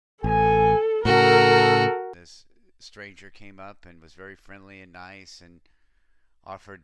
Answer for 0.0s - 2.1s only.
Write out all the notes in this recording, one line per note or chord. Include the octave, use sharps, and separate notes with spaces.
A1 A4 G#5
A2 C#3 F#4 A4 A#4